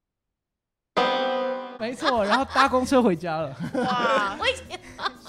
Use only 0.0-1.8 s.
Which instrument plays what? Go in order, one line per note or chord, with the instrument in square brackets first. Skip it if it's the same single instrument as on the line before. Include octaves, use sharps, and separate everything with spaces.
[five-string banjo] B3 C4 G4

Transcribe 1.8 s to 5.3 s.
没错，然后搭公车回家了。哇， 我以前